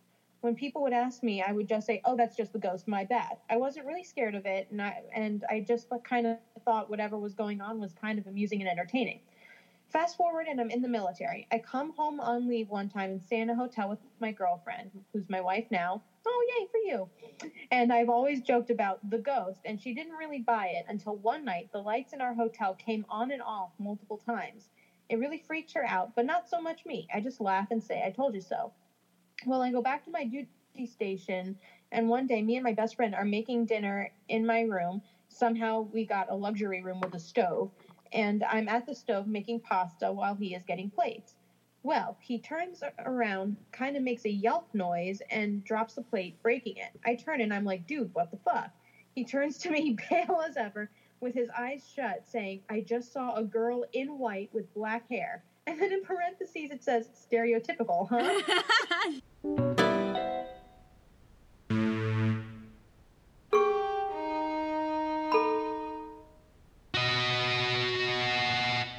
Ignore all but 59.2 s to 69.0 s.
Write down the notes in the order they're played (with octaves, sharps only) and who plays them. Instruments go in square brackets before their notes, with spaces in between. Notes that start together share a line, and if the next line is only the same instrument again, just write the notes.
[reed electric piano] D4 G4
[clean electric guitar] B2 [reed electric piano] C#5
[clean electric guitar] G3 [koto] B3 E4 D5 [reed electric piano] G4
[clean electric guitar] C5 E5 F#5
[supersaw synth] A2
[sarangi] G4 [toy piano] G#4 C#6
[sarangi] D#4
[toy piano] A4 B5
[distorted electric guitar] F#4 D#5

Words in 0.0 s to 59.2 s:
When people would ask me, I would just say, "Oh, that's just the ghost. My bad." I wasn't really scared of it, and I and I just kind of thought whatever was going on was kind of amusing and entertaining. Fast forward, and I'm in the military. I come home on leave one time and stay in a hotel with my girlfriend, who's my wife now. Oh, yay for you! And I've always joked about the ghost, and she didn't really buy it until one night the lights in our hotel came on and off multiple times. It really freaked her out, but not so much me. I just laugh and say, I told you so. Well, I go back to my duty station, and one day me and my best friend are making dinner in my room. Somehow we got a luxury room with a stove, and I'm at the stove making pasta while he is getting plates. Well, he turns around, kind of makes a yelp noise, and drops the plate, breaking it. I turn and I'm like, dude, what the fuck? He turns to me, pale as ever, with his eyes shut, saying, I just saw a girl in white with black hair. And then in parentheses it says, stereotypical, huh?